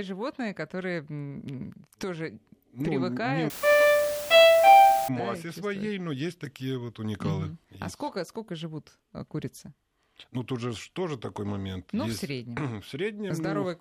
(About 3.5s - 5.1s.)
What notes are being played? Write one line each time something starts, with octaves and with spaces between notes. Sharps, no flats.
D5
E5
G5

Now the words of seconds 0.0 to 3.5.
животные, которые тоже ну, привыкают.